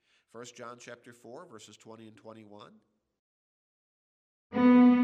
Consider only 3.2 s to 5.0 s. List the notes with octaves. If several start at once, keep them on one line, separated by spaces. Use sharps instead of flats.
B3